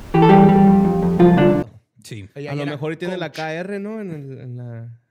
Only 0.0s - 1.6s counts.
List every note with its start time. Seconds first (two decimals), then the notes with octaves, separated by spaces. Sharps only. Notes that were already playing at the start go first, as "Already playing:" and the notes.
0.14 E3 G4
0.22 A4
0.29 E2 G3 G4
0.49 G3
0.67 F2
0.85 F2
1.03 F2
1.19 C2 F3 F4
1.37 C2 D3 D4